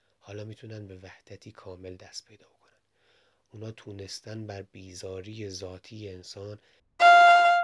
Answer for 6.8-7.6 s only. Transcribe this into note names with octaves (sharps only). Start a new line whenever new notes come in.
F5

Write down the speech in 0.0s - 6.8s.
حالا می‌تونن به وحدتی کامل دست پیدا کنن اونا تونستن بر بیزاری ذاتی انسان